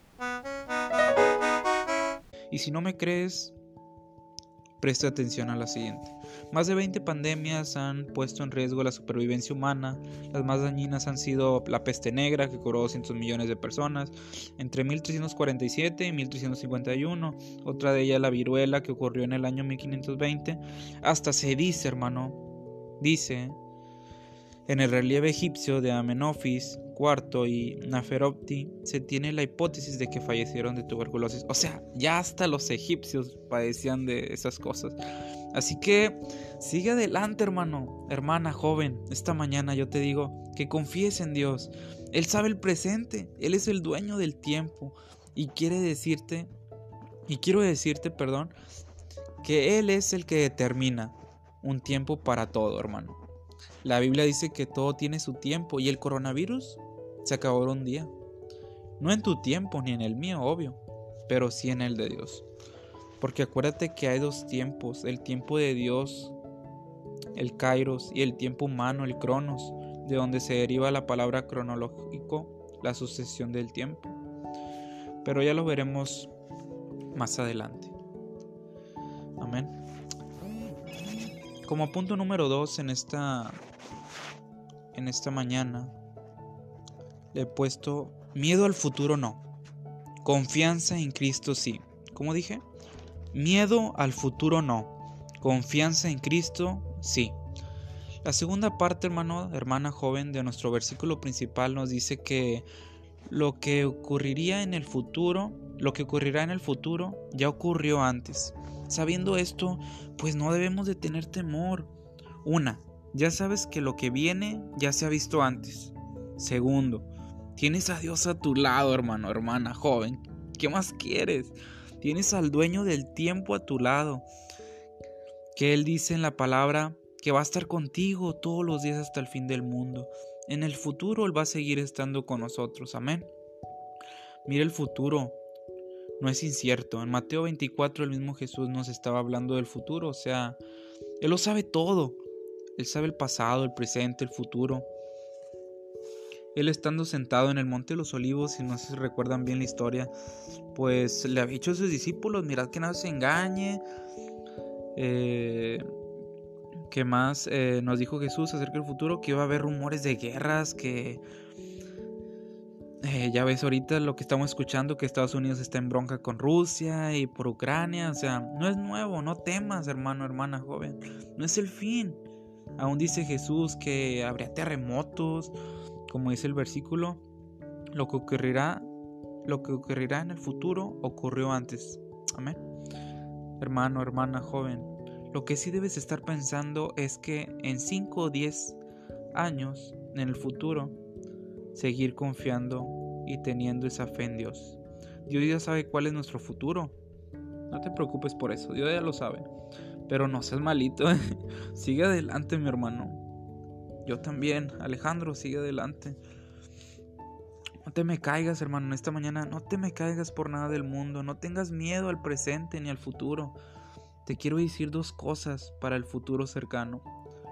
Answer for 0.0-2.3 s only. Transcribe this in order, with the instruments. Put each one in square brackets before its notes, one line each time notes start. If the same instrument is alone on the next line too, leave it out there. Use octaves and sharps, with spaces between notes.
[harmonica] B3
C#4
B3 D#4
[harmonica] B3 [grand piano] E5
[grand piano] D#5
C#5
[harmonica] B3 D#4 [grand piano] G#4 B4
[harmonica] B3 D#4
D#4 F#4
C#4 E4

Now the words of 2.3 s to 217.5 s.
Y si no me crees, Preste atención a la siguiente. Más de 20 pandemias han puesto en riesgo la supervivencia humana. Las más dañinas han sido la peste negra, que cobró 200 millones de personas entre 1347 y 1351. Otra de ellas la viruela, que ocurrió en el año 1520. Hasta se dice, hermano, dice en el relieve egipcio de Amenofis IV y Naferopti se tiene la hipótesis de que fallecieron de tuberculosis. O sea, ya hasta los egipcios padecían de esas cosas. Así que sigue adelante, hermano, hermana joven. Esta mañana yo te digo que confíes en Dios. Él sabe el presente, Él es el dueño del tiempo y quiere decirte, y quiero decirte, perdón, que Él es el que determina un tiempo para todo, hermano. La Biblia dice que todo tiene su tiempo y el coronavirus se acabó un día. No en tu tiempo ni en el mío, obvio, pero sí en el de Dios. Porque acuérdate que hay dos tiempos, el tiempo de Dios, el kairos, y el tiempo humano, el cronos, de donde se deriva la palabra cronológico, la sucesión del tiempo. Pero ya lo veremos más adelante. Amén. Como punto número dos en esta en esta mañana le he puesto miedo al futuro no, confianza en Cristo sí. ¿Cómo dije? Miedo al futuro no, confianza en Cristo sí. La segunda parte, hermano, hermana joven, de nuestro versículo principal nos dice que lo que ocurriría en el futuro, lo que ocurrirá en el futuro, ya ocurrió antes. Sabiendo esto, pues no debemos de tener temor. Una, ya sabes que lo que viene ya se ha visto antes. Segundo, tienes a Dios a tu lado, hermano, hermana, joven. ¿Qué más quieres? Tienes al dueño del tiempo a tu lado. Que Él dice en la palabra que va a estar contigo todos los días hasta el fin del mundo. En el futuro Él va a seguir estando con nosotros. Amén. Mira el futuro. No es incierto. En Mateo 24 el mismo Jesús nos estaba hablando del futuro. O sea, Él lo sabe todo. Él sabe el pasado, el presente, el futuro. Él estando sentado en el monte de los olivos, si no se recuerdan bien la historia, pues le había dicho a sus discípulos, mirad que nada se engañe. Eh, ¿Qué más eh, nos dijo Jesús acerca del futuro? Que iba a haber rumores de guerras, que eh, ya ves ahorita lo que estamos escuchando, que Estados Unidos está en bronca con Rusia y por Ucrania. O sea, no es nuevo, no temas, hermano, hermana joven. No es el fin. Aún dice Jesús que habría terremotos, como dice el versículo, lo que ocurrirá, lo que ocurrirá en el futuro ocurrió antes. Amén. Hermano, hermana, joven, lo que sí debes estar pensando es que en 5 o 10 años en el futuro seguir confiando y teniendo esa fe en Dios. Dios ya sabe cuál es nuestro futuro. No te preocupes por eso, Dios ya lo sabe. Pero no seas malito. ¿eh? sigue adelante, mi hermano. Yo también, Alejandro, sigue adelante. No te me caigas, hermano, en esta mañana. No te me caigas por nada del mundo. No tengas miedo al presente ni al futuro. Te quiero decir dos cosas para el futuro cercano.